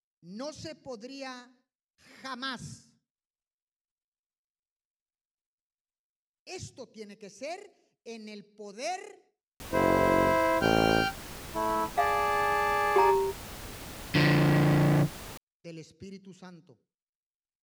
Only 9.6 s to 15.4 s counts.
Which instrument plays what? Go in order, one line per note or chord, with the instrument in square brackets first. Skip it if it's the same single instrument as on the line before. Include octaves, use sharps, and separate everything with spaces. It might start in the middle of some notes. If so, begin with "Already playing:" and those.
[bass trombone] F#1 [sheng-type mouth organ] E4 C5
[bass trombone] A1 [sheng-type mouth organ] G5 F6 G6
[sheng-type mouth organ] A3 E4
[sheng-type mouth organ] G#4 D5 A5 [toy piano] F5
[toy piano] G4 A#5
[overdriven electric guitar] D3 F3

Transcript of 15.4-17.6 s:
del Espíritu Santo.